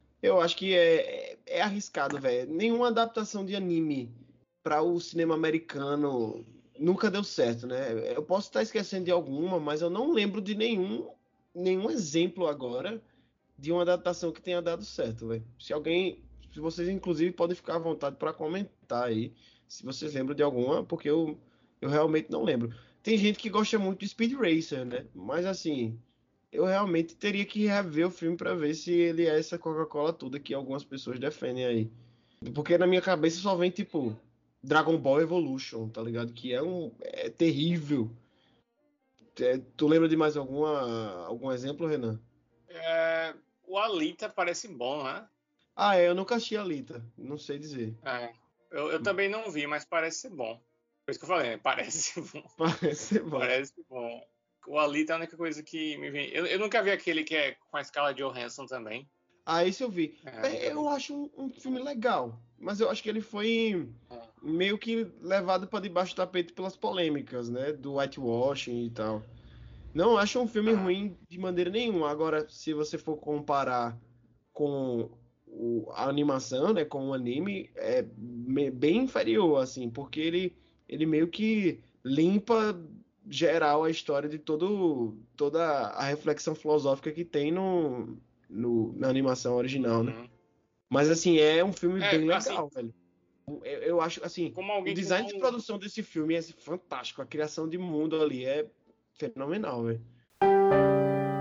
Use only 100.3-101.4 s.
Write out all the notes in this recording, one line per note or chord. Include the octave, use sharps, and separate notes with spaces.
G3 G4
C#3 D5